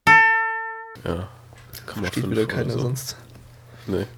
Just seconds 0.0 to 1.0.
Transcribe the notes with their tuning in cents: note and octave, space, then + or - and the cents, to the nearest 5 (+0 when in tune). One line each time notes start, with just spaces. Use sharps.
A4 +30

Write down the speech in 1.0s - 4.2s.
Ja. Kann man Steht wieder keiner so. sonst. Nee.